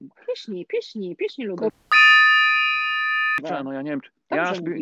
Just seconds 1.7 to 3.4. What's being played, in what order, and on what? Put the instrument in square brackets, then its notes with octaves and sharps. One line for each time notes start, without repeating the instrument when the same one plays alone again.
[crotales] D#6 A6 D7 D#7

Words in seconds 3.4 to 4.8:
Kurczę, no ja nie wiem, czy... ja śpiew...